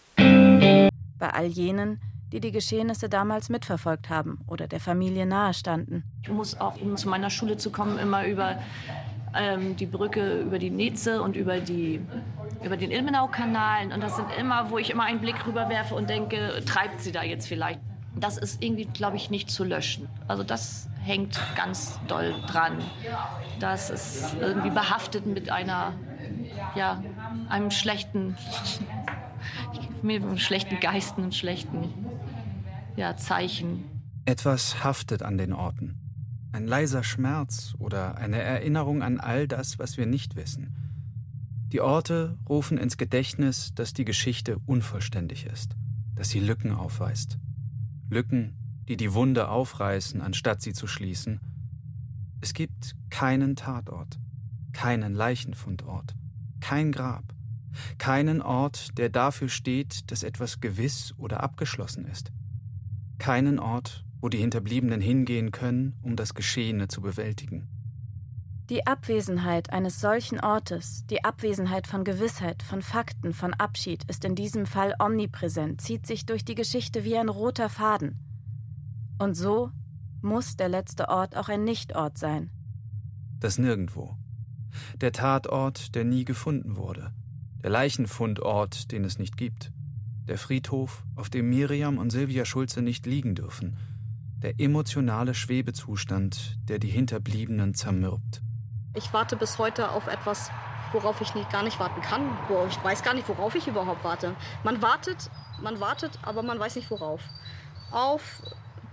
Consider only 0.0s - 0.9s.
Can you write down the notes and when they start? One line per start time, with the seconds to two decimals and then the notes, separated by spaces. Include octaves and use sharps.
0.18 G2 D3 C4
0.62 D3 G3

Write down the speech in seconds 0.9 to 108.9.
bei all jenen, die die Geschehnisse damals mitverfolgt haben oder der Familie nahestanden. Ich muss auch, um zu meiner Schule zu kommen, immer über ähm, die Brücke, über die Netze und über, die, über den Ilmenau-Kanal. Und das sind immer, wo ich immer einen Blick rüberwerfe und denke, treibt sie da jetzt vielleicht? Das ist irgendwie, glaube ich, nicht zu löschen. Also das hängt ganz doll dran. Das ist irgendwie behaftet mit einer, ja, einem schlechten, mit einem schlechten Geisten und schlechten ja, Zeichen. Etwas haftet an den Orten. Ein leiser Schmerz oder eine Erinnerung an all das, was wir nicht wissen. Die Orte rufen ins Gedächtnis, dass die Geschichte unvollständig ist, dass sie Lücken aufweist. Lücken, die die Wunde aufreißen, anstatt sie zu schließen. Es gibt keinen Tatort, keinen Leichenfundort, kein Grab, keinen Ort, der dafür steht, dass etwas gewiss oder abgeschlossen ist, keinen Ort, wo die Hinterbliebenen hingehen können, um das Geschehene zu bewältigen. Die Abwesenheit eines solchen Ortes, die Abwesenheit von Gewissheit, von Fakten, von Abschied ist in diesem Fall omnipräsent, zieht sich durch die Geschichte wie ein roter Faden. Und so muss der letzte Ort auch ein Nichtort sein. Das Nirgendwo. Der Tatort, der nie gefunden wurde. Der Leichenfundort, den es nicht gibt. Der Friedhof, auf dem Miriam und Silvia Schulze nicht liegen dürfen. Der emotionale Schwebezustand, der die Hinterbliebenen zermürbt. Ich warte bis heute auf etwas, worauf ich nicht, gar nicht warten kann. Ich weiß gar nicht, worauf ich überhaupt warte. Man wartet, man wartet, aber man weiß nicht worauf. Auf